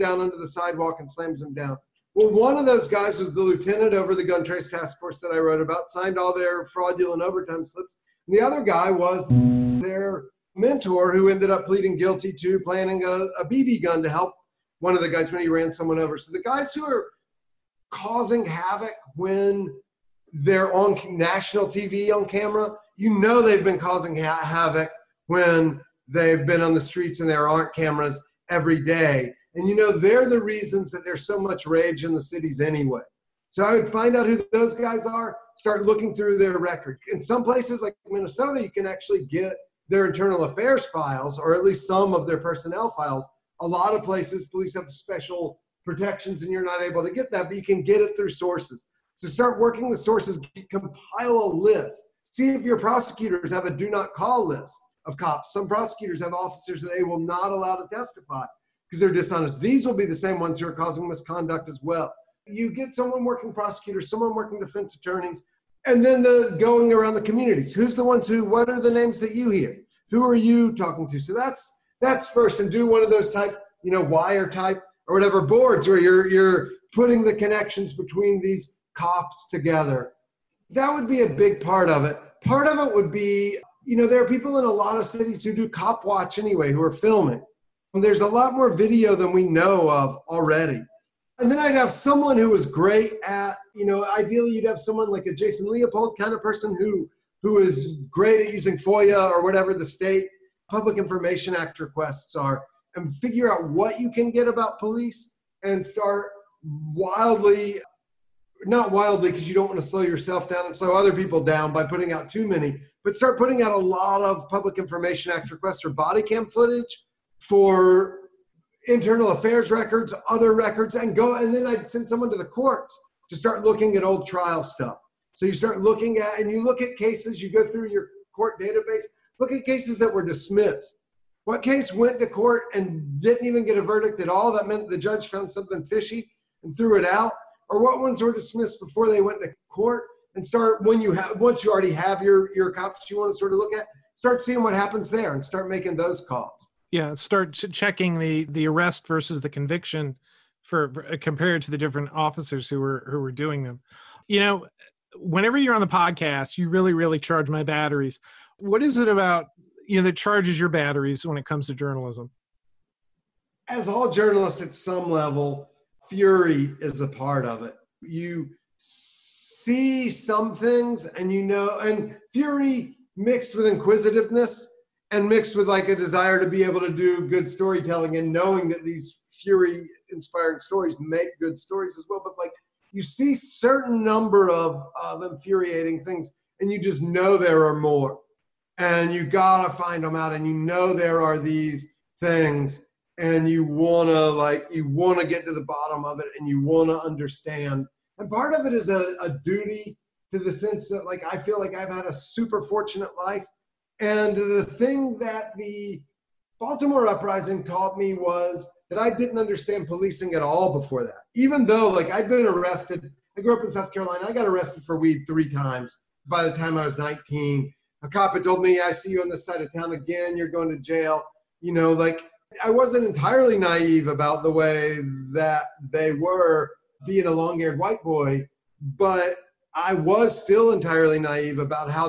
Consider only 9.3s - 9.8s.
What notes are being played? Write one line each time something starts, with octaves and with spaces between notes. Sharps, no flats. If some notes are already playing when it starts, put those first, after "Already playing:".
Already playing: C#2 B2 B3